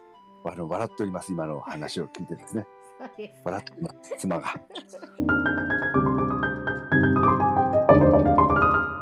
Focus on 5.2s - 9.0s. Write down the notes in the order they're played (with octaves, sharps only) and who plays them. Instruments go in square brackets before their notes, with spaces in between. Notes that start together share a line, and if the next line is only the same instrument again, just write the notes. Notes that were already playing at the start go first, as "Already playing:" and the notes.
Already playing: [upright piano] F2 D#3 A#3 D4
F6
G6
G6
G#6
G#6
D2 C3 G3 D4 D6
C6
D6
D#6
G6
G6
G1 F2 C3 D#3 G3 G#6
G6
D#6
D6
C6
G#5
G5
D#5
F1 D#2 D3 G#3 D4 D5
C5
D5
F5
C6
D6
F6
D#6
F6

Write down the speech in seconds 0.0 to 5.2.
あの、笑っております、今の話を聞いてですね。そうです。笑ってます、妻が。